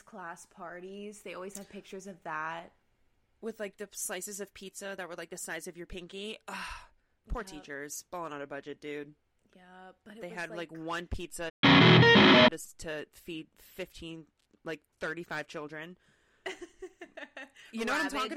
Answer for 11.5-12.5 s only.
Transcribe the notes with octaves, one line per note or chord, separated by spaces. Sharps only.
D#3 F#3 B3 C#4
B2 E3 G#3 A3 E4 F#4
A#4
G#3 C4 C#4 E4 F#4
A#3 B3 D#5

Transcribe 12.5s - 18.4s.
to to feed fifteen, like thirty five children. You know what I'm rabid